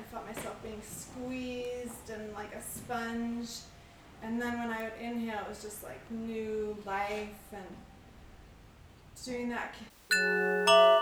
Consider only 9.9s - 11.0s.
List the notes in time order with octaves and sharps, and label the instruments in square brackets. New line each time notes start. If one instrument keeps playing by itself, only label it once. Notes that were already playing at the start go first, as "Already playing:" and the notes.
[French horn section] F#3 G#4 [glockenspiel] F#6 A6 E7
[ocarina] E5 [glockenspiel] A#5 D6 F#7